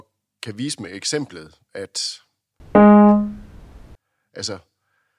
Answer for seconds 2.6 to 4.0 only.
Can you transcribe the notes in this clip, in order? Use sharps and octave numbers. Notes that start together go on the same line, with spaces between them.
G#3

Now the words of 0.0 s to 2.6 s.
kan vise med eksemplet, at